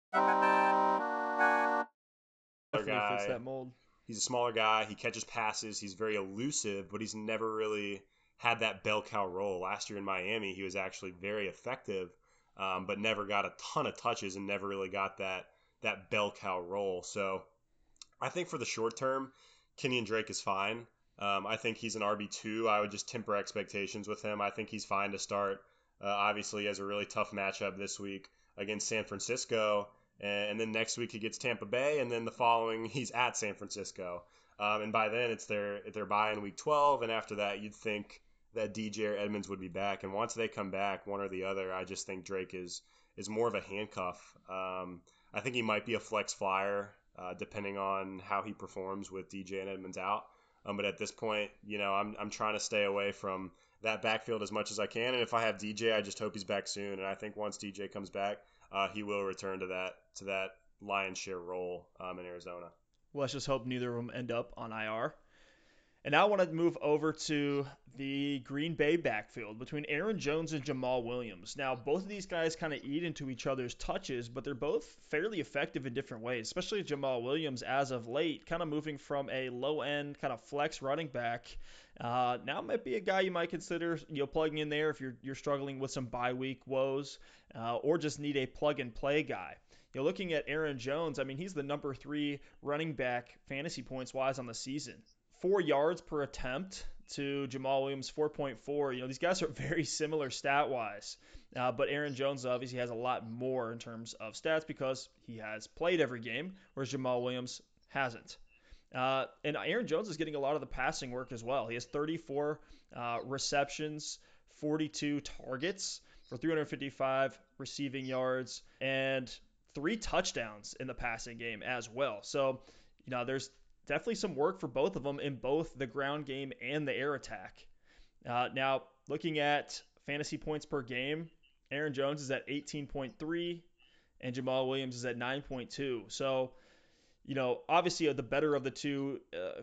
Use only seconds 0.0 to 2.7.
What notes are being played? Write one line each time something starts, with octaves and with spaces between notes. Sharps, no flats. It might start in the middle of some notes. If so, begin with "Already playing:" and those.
G3 C4 D#4 E5 F#5
F#5 G#5
G5 A5
A#3 D4 F#4
F#5 G#5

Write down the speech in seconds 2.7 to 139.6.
definitely guy. fits that mold. He's a smaller guy. He catches passes. He's very elusive, but he's never really had that bell cow role. Last year in Miami, he was actually very effective, um, but never got a ton of touches and never really got that that bell cow role. So I think for the short term, Kenyan Drake is fine. Um, I think he's an RB2. I would just temper expectations with him. I think he's fine to start. Uh, obviously, has a really tough matchup this week against San Francisco. And, then next week he gets Tampa Bay, and then the following he's at San Francisco. Um, and by then it's their their bye in week 12, and after that you'd think that DJ or Edmonds would be back. And once they come back, one or the other, I just think Drake is is more of a handcuff. Um, I think he might be a flex flyer uh, depending on how he performs with DJ and Edmonds out. Um, but at this point, you know, I'm, I'm trying to stay away from that backfield as much as I can. And if I have DJ, I just hope he's back soon. And I think once DJ comes back, uh, he will return to that to that lion's share role um, in Arizona. Well, let's just hope neither of them end up on IR. And now I want to move over to the Green Bay backfield between Aaron Jones and Jamaal Williams. Now, both of these guys kind of eat into each other's touches, but they're both fairly effective in different ways, especially Jamaal Williams as of late, kind of moving from a low end kind of flex running back. Uh, now might be a guy you might consider you know plugging in there if you're you're struggling with some bye week woes, uh, or just need a plug and play guy. You know, looking at Aaron Jones, I mean he's the number three running back fantasy points wise on the season four yards per attempt to Jamaal Williams 4.4. You know, these guys are very similar stat wise, uh, but Aaron Jones obviously has a lot more in terms of stats because he has played every game, whereas Jamaal Williams hasn't. Uh, and Aaron Jones is getting a lot of the passing work as well. He has 34 uh, receptions, 42 targets for 355 receiving yards, and three touchdowns in the passing game as well. So, you know, there's definitely some work for both of them in both the ground game and the air attack. Uh, now, looking at fantasy points per game, Aaron Jones is at 18.3 and Jamaal Williams is at 9.2. So, you know, obviously uh, the better of the two uh,